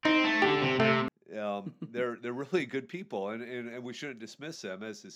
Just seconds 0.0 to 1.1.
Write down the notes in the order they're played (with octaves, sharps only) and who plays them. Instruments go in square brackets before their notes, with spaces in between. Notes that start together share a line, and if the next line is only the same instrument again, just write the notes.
[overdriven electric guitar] C4 [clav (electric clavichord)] D#4
[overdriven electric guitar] A3
[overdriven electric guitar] D3 [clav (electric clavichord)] G4
[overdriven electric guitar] C3
[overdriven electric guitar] C3 [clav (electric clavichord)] A3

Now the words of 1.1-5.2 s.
Um, they're they're really good people, and, and, and we shouldn't dismiss them as is